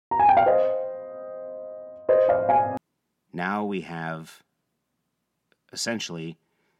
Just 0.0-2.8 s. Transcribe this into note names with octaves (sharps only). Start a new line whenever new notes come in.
A#5
G#5
G5
F5
C5 D#5
C5 D#5
D5 F5
F5 G#5